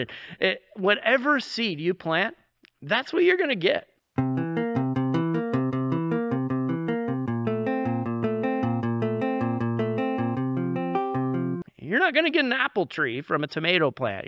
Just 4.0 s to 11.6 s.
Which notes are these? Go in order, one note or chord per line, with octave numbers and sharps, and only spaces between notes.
C3
E3
A#3
C3
C3
E3
A#3
C3
C3
E3
A#3
C3
C3
E3
A#3
C3
A#2
A3
C4
A#2
A#2
A3
C4
A#2
A#2
A3
C4
A#2
A#2
A3
C4
A#2
C3
F3
C4
G4
C3
F3